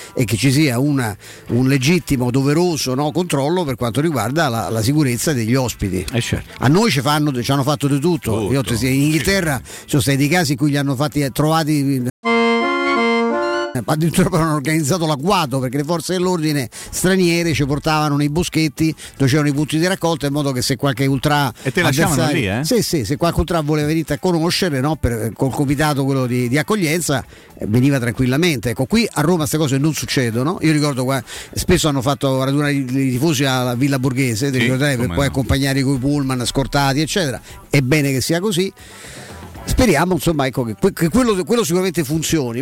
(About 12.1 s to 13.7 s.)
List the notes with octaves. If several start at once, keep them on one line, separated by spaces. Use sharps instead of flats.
A#3 C6
C#4 F4
C#6
A#3 C6
D4 F4
F6
F#6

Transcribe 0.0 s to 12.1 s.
è che ci sia una, un legittimo, doveroso no, controllo per quanto riguarda la, la sicurezza degli ospiti. Eh certo. A noi ci, fanno, ci hanno fatto di tutto, tutto. Io, in Inghilterra ci sono stati dei casi in cui li hanno fatti eh, trovati,